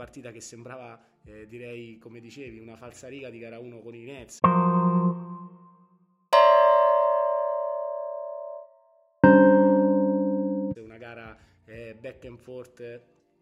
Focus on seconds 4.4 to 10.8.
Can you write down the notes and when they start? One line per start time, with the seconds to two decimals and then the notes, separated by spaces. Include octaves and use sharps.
4.44 F3 F#3 A#4 C5
6.33 C#5 D5 E5 A#5 C6
9.24 G3 C#4 D4 C5 A#5 G6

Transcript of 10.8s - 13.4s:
una gara eh, back and forth